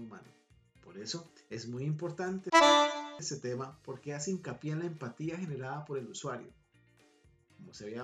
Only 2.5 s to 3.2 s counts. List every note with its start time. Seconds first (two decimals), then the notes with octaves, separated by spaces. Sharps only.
2.54 E4
2.61 D4